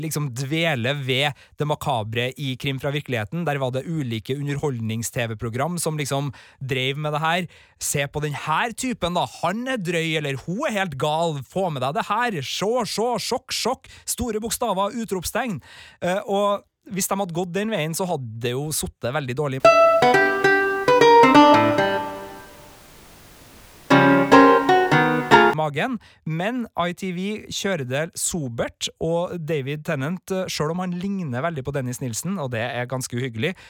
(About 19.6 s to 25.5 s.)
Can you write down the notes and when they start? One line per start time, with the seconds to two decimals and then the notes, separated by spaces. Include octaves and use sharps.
19.65 E5
20.02 B3
20.14 G4
20.44 G4
20.88 B4
21.01 A#4
21.23 C4
21.35 D4
21.54 A2
21.78 G3
23.90 C#3 F3 G3 C#4
24.32 C#4 G4 A#4 C5
24.69 F#4
24.91 D#3 B3
25.31 A3 F4 G#4 A#5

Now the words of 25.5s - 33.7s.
i magen, men ITV kjører det sobert, og David Tennant, sjøl om han ligner veldig på Dennis Nilsen, og det er ganske uhyggelig,